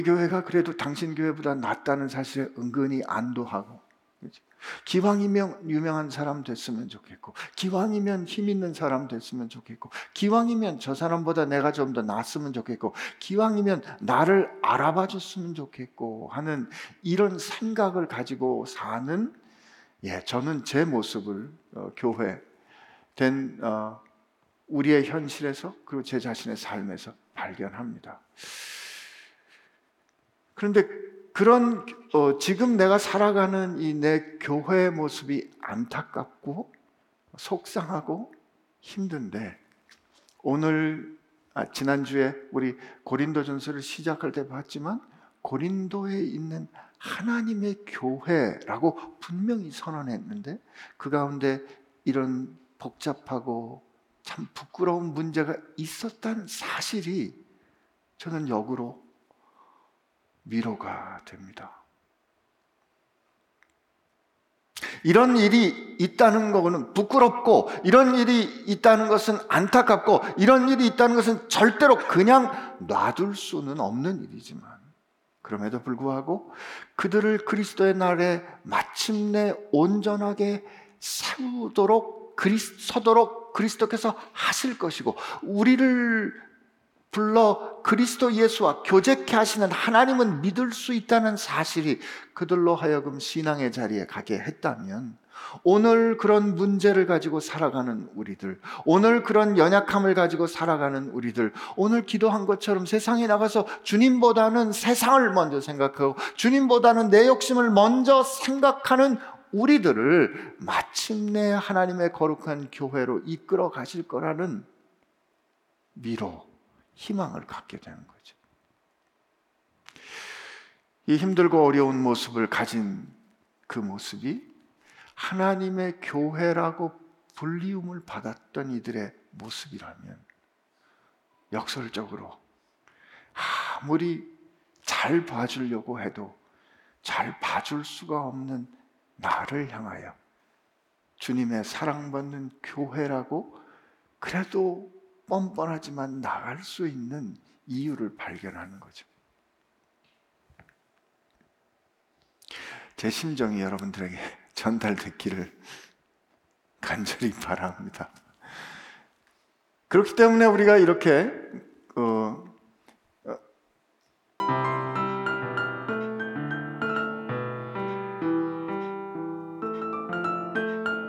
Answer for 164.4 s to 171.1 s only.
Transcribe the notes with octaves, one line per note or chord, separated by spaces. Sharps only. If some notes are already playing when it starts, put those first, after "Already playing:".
Already playing: G3 B5
C3
C6
G3 E6
F6
B2
F6
A3 F6
G6
D3
G6
A3 F6
E6
F6
B2
G3
E3
G3
E3
A3 E6
E6
D6
F3 F6
E6
A3 G6
F6